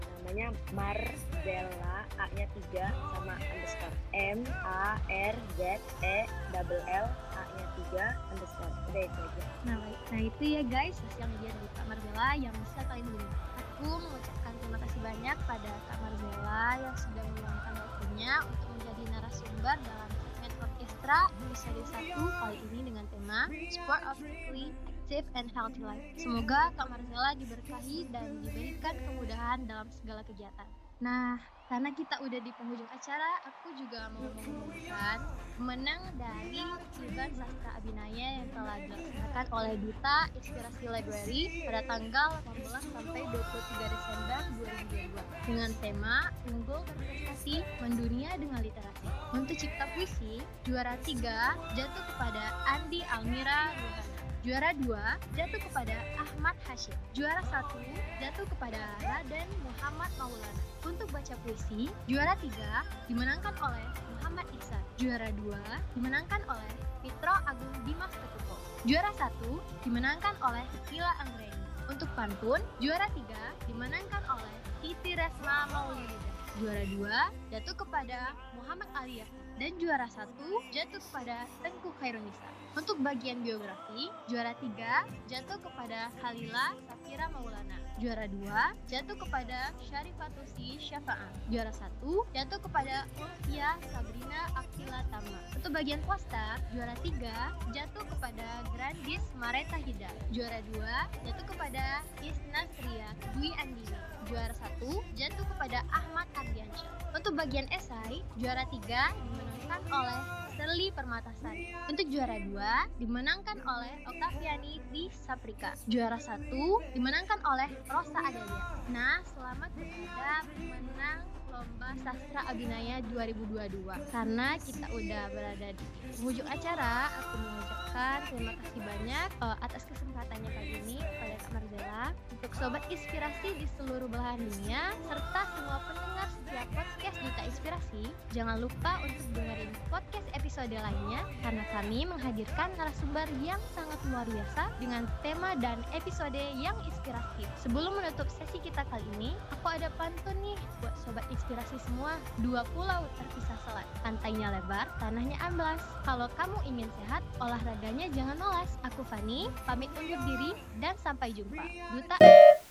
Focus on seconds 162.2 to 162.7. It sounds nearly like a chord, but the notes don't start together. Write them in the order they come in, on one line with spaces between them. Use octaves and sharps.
D#5 F5 D5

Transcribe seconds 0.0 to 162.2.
namanya Marzella A-nya 3 sama underscore. M A R Z E double L A-nya 3 underscore. Udah itu aja. Nah, nah itu ya guys. Sosial media dari Kak Marzella yang bisa kalian gunakan Aku mengucapkan terima kasih banyak pada Kak Marzela yang sudah meluangkan waktunya untuk menjadi narasumber dalam segmen orkestra episode 1 kali ini dengan tema Sport of Clean Active and Healthy Life. Semoga Kak Marzela diberkahi dan diberikan kemudahan dalam segala kegiatan. Nah, karena kita udah di penghujung acara, aku juga mau mengumumkan pemenang dari event Sastra Abinaya yang telah dilaksanakan oleh Duta Inspirasi Library pada tanggal 18 sampai 23 Desember 2022 dengan tema Unggul Berprestasi Mendunia dengan Literasi. Untuk cipta puisi, juara 3 jatuh kepada Andi Almira Ruhana. Juara 2 jatuh kepada Ahmad Hashim. Juara 1 jatuh kepada Raden Muhammad Maulana. Untuk baca puisi, juara 3 dimenangkan oleh Muhammad Ihsan. Juara 2 dimenangkan oleh Fitro Agung Dimas Teguh. Juara 1 dimenangkan oleh Vila Anggreni. Untuk pantun, juara 3 dimenangkan oleh Siti Resma Maulida. Juara 2 jatuh kepada Muhammad Ali Yasin dan juara satu jatuh kepada Tengku Khairunisa. Untuk bagian biografi, juara tiga jatuh kepada Halila Safira Maulana. Juara dua jatuh kepada Syarifatusi Syafa'ah. Juara satu jatuh kepada Ulfia Sabrina Akila Tama. Untuk bagian poster, juara tiga jatuh kepada Grandis Mareta Hida. Juara dua jatuh kepada Isna Sria Dwi Andini. Juara satu jatuh kepada Ahmad Ardiansyah. Untuk bagian esai, juara tiga dimenangkan oleh Serli Permatasari. Untuk juara dua dimenangkan oleh Octaviani di Saprika. Juara satu dimenangkan oleh Rosa Adalia. Nah, selamat kepada pemenang Lomba Sastra Abinaya 2022. Karena kita udah berada di ujung acara, aku mengucapkan terima kasih banyak uh, atas kesempatannya pagi ini pada Kak untuk sobat inspirasi di seluruh belahan dunia serta semua pendengar setiap podcast Duta Inspirasi. Jangan lupa untuk dengerin podcast episode lainnya karena kami menghadirkan narasumber yang sangat luar biasa dengan tema dan episode yang inspiratif. Sebelum menutup sesi kita kali ini, aku ada pantun nih buat sobat inspirasi semua. Dua pulau terpisah selat, pantainya lebar, tanahnya amblas. Kalau kamu ingin sehat, olahraganya jangan malas. Aku Fani, pamit undur diri dan sampai jumpa. Duta